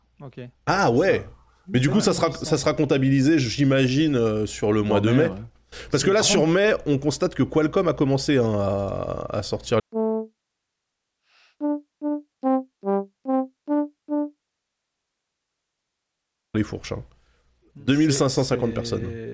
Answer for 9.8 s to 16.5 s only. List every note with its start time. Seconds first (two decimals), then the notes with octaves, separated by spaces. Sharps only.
9.95 A3
11.61 D4
12.03 D4
12.44 C4
12.85 G3
13.27 C4
13.69 D4
14.10 D4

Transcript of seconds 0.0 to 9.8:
Ok. Ah ouais. Mais du coup, ça sera, ça sera comptabilisé, j'imagine, euh, sur le mois de mai. ouais. Parce que là, sur mai, on constate que Qualcomm a commencé hein, à, à sortir